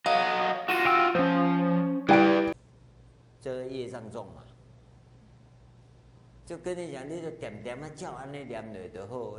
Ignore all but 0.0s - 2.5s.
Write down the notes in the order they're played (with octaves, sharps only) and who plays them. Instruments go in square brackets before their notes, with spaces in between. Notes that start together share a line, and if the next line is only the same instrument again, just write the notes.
[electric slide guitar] F#3 D#5 [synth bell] F5
[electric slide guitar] F4 F#4 [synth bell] A#6 D#7 E7
[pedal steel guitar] F5 G5 E6
[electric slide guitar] F3 [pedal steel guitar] C#4 C5
[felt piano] G3 G5 D7 [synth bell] E4 [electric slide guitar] B4 D5